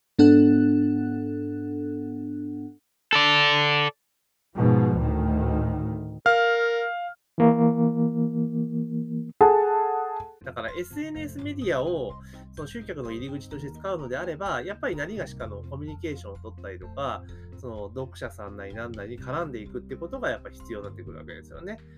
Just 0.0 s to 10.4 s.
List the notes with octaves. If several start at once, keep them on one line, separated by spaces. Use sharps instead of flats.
G#2 B3 D4 A4 F#5 F#6
A4 D5
G#2 B2 F3
D2 A2 D#3
A#4 F5 F6
E3 A#3
G#4 A4 F#5 A5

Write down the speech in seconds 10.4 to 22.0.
だから SNS メディアを その集客の入り口として使うのであれば、やっぱり何がしかのコミュニケーションを取ったりとか、その読者さんなり何なりに絡んでいくってことがやっぱ必要になってくるわけですよね。